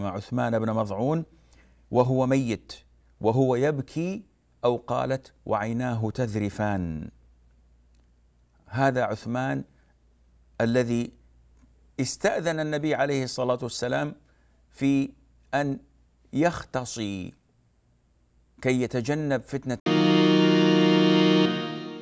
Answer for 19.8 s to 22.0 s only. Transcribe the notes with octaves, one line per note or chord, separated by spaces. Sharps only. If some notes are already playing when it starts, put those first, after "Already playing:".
D#3 F#3 A#3 D#4 F4